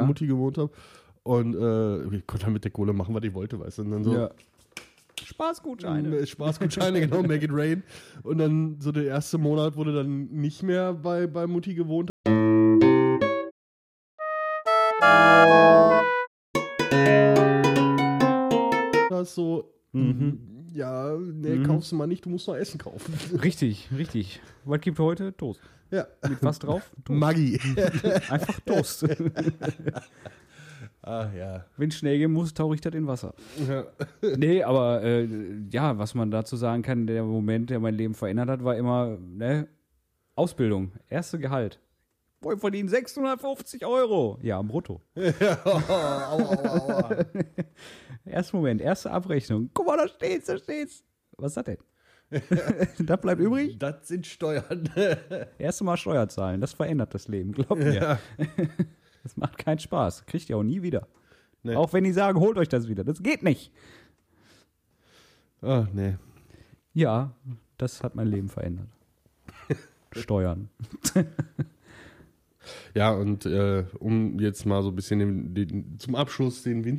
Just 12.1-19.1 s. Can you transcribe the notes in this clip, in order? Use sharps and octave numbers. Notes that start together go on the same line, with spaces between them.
A2
C3
C#5
D#5
A4 E5
G#2 E3 D5 F5 G#5
A3
B4
C#5
B4
C#3
G#3
G4
B4
C#4
F#5
C4
A#3
A4
A#4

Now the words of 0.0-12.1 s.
bei Mutti gewohnt habe. Und äh, ich konnte dann mit der Kohle machen, was ich wollte, weißt du. Und dann so, Spaßgutscheine. Äh, Spaßgutscheine, genau, Make it rain. Und dann so der erste Monat, wo du dann nicht mehr bei, bei Mutti gewohnt